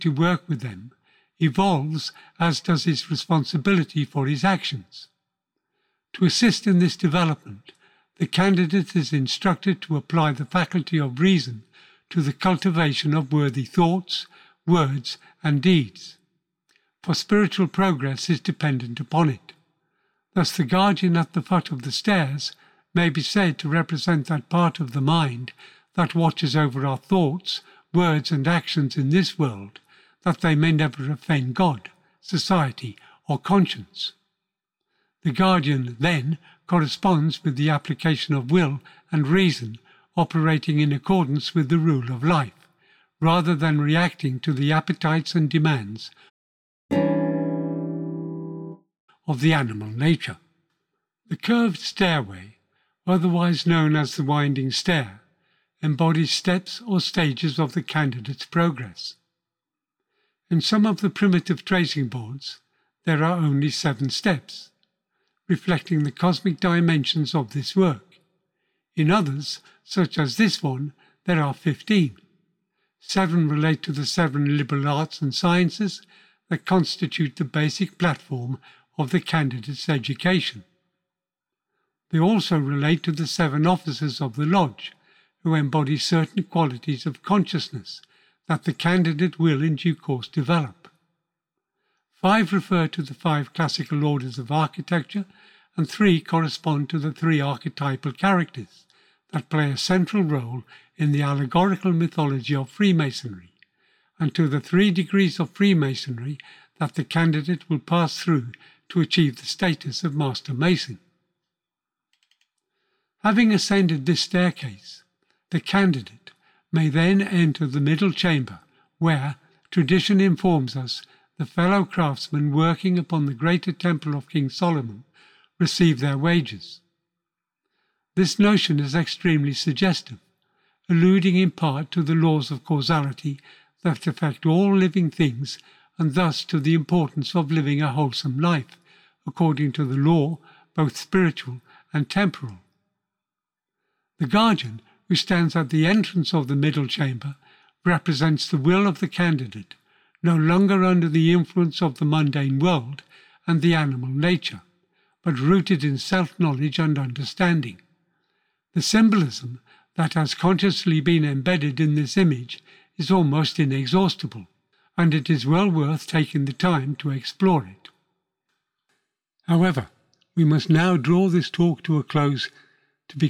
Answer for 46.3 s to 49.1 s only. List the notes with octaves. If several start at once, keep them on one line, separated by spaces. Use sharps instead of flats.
E3 G3 C#4 D4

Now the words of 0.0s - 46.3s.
to work with them evolves as does his responsibility for his actions. To assist in this development, the candidate is instructed to apply the faculty of reason to the cultivation of worthy thoughts, words, and deeds. For spiritual progress is dependent upon it. Thus, the guardian at the foot of the stairs may be said to represent that part of the mind that watches over our thoughts, words, and actions in this world, that they may never offend God, society, or conscience. The guardian, then, corresponds with the application of will and reason operating in accordance with the rule of life, rather than reacting to the appetites and demands